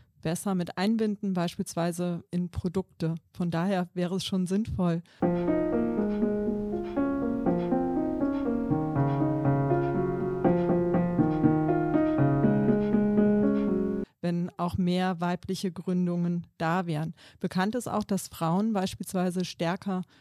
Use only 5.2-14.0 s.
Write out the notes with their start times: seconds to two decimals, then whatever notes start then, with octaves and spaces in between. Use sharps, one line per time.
5.22 F3
5.48 D#4
5.72 A#3
5.97 G#3
6.22 G#3
6.47 G#3
6.72 F4
6.96 C#4
7.22 A#3
7.46 F3
7.71 C4
7.96 D#4
8.21 C#4
8.45 A#3
8.70 D#3
8.96 C#3
9.20 D#4
9.45 C#3
9.70 F4
9.94 F#3
10.20 F#3
10.44 F3
10.69 F3
10.94 F3
11.18 D#3
11.43 D#3
11.68 F4
11.94 D#4
12.18 C#3
12.43 G#3
12.68 G#3
12.93 G#3
13.17 G#3
13.43 C#4
13.67 F#3